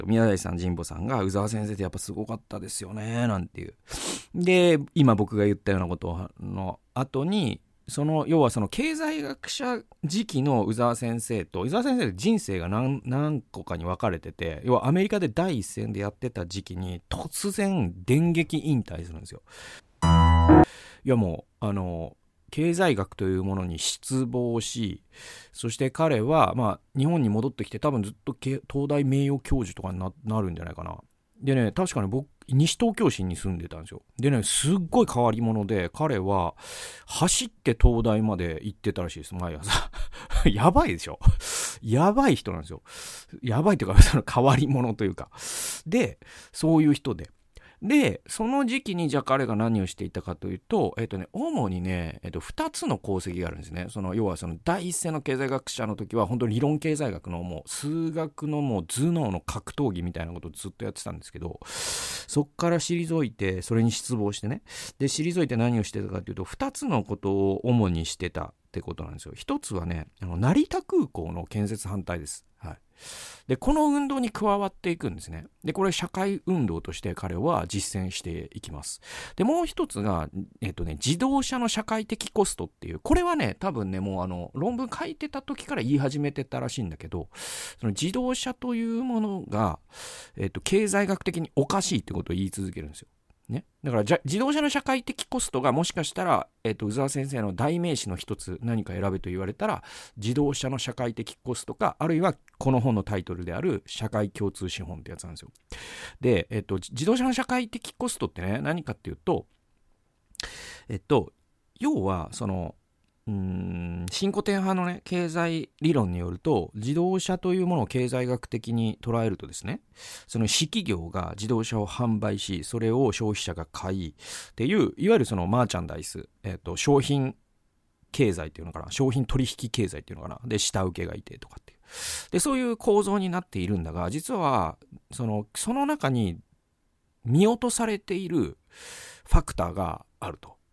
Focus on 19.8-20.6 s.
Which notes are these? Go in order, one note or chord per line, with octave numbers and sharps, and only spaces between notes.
E2 E3 B5
A1 D#2 F3